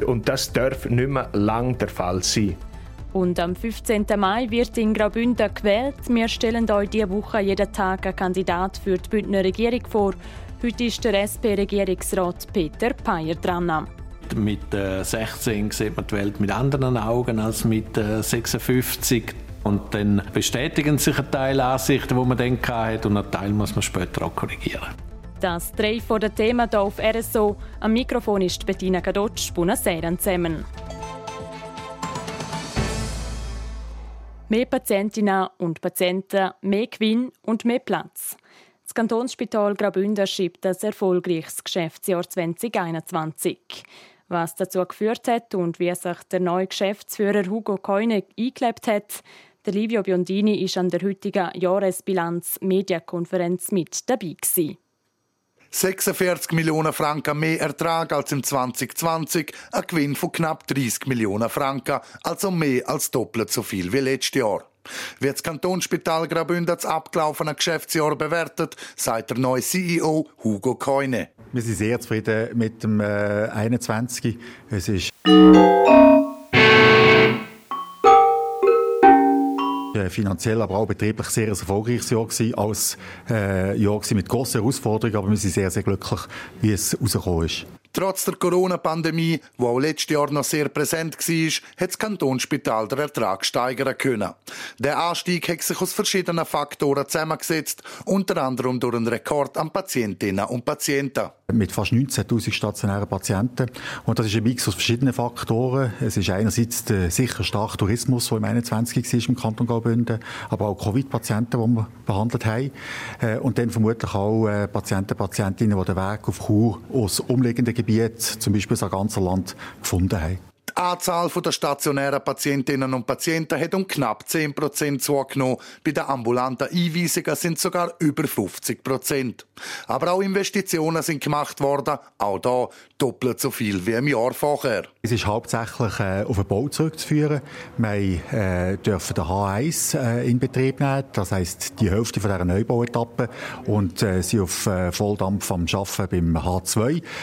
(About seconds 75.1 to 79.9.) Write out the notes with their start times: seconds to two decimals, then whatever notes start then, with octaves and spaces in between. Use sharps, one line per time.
75.25 F#3 D#4 A4 F#5 D#6
75.53 G4 B4 C5 F5 G#5 A5
75.85 B3 C#4 D#5 E5 A#5
76.54 B2 A3
77.71 C#6
78.04 G#4 A#4 G5 D6 D#6
78.63 G4 A#4
79.03 C#4 E4 G4 G5
79.58 B5 C#6